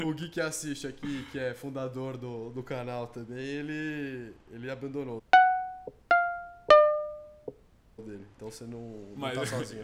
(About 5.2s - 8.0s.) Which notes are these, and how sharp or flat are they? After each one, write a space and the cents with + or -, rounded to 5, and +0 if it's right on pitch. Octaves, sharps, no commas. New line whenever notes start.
F#5 +5
F5 +0
D5 +40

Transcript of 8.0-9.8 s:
o dele. Então você não, não Mas tá sozinho.